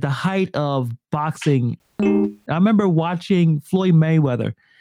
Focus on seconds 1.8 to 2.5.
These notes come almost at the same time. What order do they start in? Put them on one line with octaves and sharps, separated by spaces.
G#3 G4 D#4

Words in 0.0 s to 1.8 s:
The height of boxing.